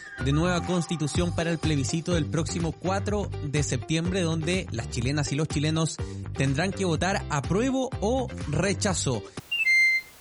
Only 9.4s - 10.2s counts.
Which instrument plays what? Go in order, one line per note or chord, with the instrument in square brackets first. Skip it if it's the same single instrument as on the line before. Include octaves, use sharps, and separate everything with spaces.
[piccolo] F7
E7
C7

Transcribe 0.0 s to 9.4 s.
de nueva constitución para el plebiscito del próximo 4 de septiembre donde las chilenas y los chilenos tendrán que votar apruebo o rechazo